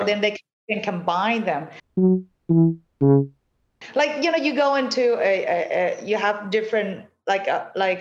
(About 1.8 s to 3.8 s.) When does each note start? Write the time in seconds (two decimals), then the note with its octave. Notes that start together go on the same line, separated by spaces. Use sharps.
1.97 F#3
2.50 E3
3.01 C#3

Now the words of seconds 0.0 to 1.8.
then they can combine them.